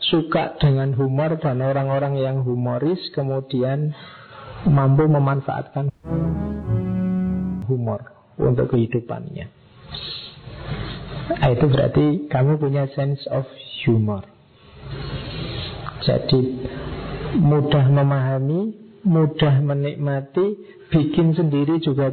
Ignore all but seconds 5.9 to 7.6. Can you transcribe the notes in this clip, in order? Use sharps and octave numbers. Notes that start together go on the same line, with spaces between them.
D#2 C#3 E3
G#3
A1 A2 F#3
D#2 C#3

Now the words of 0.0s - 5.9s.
suka dengan humor dan orang-orang yang humoris, kemudian mampu memanfaatkan